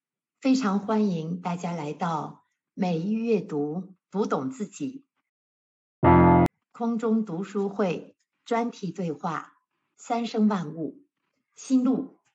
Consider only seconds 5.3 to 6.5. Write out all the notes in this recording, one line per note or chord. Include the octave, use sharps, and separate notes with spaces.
F1 F2 F3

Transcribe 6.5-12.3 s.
空中读书会专题对话《三生万物心路》，